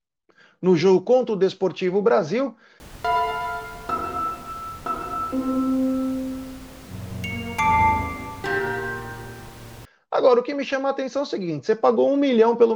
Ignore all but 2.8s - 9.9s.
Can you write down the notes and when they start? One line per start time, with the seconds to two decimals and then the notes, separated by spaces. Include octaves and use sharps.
3.04 A4 F5 B5 C7
3.89 E6
4.86 E6
5.32 C4
6.88 F#2 A#2
7.24 A#3 C#7 F7
7.58 A1 E2 G2 A5 D6 C7 D7
8.44 A#2 G4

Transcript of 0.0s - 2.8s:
no jogo contra o Desportivo Brasil.